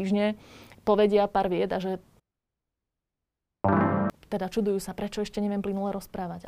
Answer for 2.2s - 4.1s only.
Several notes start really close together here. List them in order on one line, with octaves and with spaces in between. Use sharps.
G2 G3 E3 A3 C4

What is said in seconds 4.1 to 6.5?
teda čudujú sa, prečo ešte neviem plynule rozprávať.